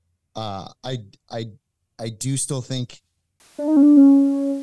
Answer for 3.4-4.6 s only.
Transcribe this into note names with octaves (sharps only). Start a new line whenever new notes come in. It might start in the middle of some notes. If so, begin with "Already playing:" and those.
D4
D#4
C#4
D4
C#4